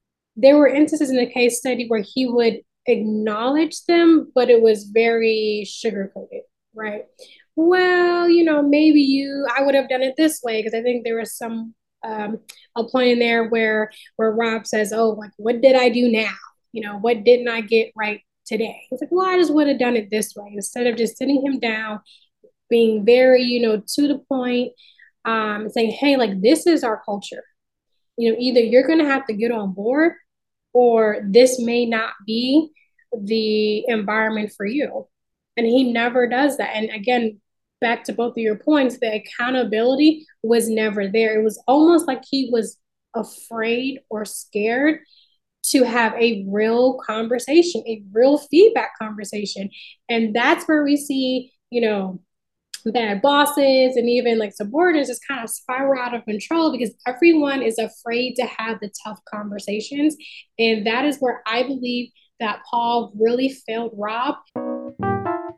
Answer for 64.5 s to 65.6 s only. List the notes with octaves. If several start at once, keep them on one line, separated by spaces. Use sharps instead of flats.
B3 D#4 C#5
G2 A#2 G4
E4 F4 E5 A5